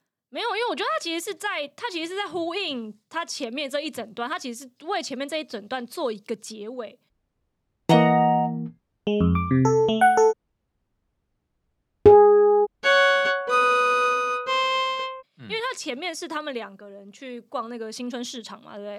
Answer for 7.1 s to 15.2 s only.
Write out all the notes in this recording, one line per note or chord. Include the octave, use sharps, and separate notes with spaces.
E3 A#3 D#5 F#5 A#5
G#3
F2
D6
C3
A4
A3
F#5
A4
G#4
C#5 F#5
B4 D#6
C5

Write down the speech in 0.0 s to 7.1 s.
没有，因为我觉得他其实是在，他其实是在呼应他前面这一整段，他其实是为前面这一整段做一个结尾。